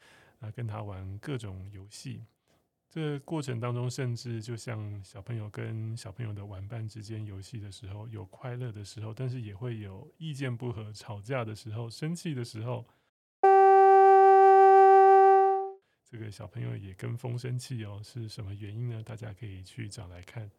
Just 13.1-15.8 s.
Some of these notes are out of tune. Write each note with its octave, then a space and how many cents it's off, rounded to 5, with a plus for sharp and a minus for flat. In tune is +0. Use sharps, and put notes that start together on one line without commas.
G4 -20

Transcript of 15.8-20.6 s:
这个小朋友也跟风生气哦，是什么原因呢？大家可以去找来看。